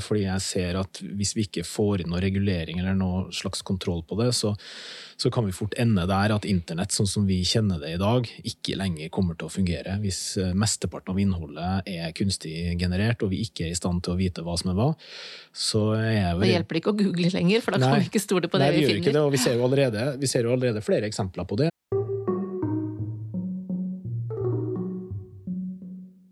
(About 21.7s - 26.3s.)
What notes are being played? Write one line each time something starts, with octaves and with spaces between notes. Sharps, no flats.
A2 G4
G3 F#4
A2 D#4
A2
F#3
F#3
A#2
A4
G4
A#2 F#4
D#4
F#3 F#4
G2
F#3
F#3